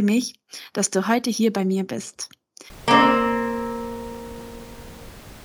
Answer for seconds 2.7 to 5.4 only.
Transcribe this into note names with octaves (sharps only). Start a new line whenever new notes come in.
A#3 C4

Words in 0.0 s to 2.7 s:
mich, dass du heute hier bei mir bist.